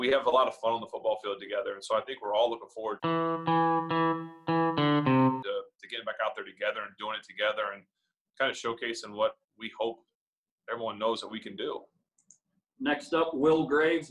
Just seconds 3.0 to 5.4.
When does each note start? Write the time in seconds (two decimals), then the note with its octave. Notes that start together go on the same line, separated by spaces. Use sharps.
3.04 E3
3.47 E3
3.91 E3
4.48 E3
4.78 D3
5.06 C3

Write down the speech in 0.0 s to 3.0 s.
we have a lot of fun on the football field together, and so I think we're all looking forward